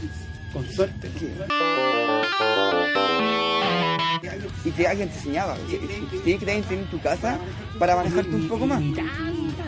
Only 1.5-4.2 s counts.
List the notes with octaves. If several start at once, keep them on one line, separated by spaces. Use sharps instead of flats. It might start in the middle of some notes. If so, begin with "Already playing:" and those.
Already playing: D4
E3
C3
A#2
A2
F4
G4
A2 F4
G2
F2 D4
G2 C4
E2
A3
G3
F3
E3
E3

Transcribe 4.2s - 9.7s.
Y que alguien te enseñaba tienes que tener internet en tu casa para manejarte un poco más.